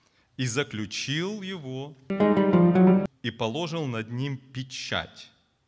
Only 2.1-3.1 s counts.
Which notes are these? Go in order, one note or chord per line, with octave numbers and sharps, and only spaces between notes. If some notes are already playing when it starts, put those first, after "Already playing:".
Already playing: G3
G#3 D#4
G3
F3 G3
F#3
G3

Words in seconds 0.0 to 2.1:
и заключил его,